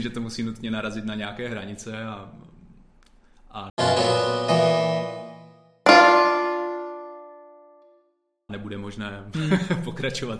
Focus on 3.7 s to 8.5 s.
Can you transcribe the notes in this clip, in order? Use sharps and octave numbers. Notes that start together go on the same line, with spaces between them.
F#2 B2 C#4 F4 F#4
A#2 F#3 B3 F#4
A#2 E3 D#5
D4 F4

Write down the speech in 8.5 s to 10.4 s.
nebude možné hmm. pokračovat